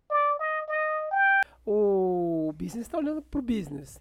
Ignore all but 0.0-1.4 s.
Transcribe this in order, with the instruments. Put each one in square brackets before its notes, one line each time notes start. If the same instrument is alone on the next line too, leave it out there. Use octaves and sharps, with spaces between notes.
[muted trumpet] D5
D#5
D#5
G5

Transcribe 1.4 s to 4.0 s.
o business está olhando pro business.